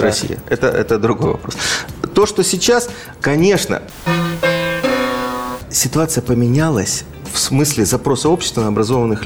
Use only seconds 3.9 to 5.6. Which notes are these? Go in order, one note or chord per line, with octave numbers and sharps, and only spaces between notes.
E3
E3 C5
B2 B3